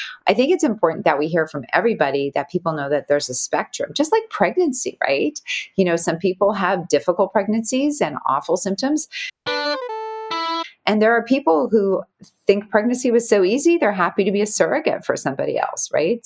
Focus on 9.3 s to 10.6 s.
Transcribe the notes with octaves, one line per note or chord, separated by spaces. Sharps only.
D4 B4
D5
C5
B4
A4
E4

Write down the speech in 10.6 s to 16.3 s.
and there are people who think pregnancy was so easy they're happy to be a surrogate for somebody else right?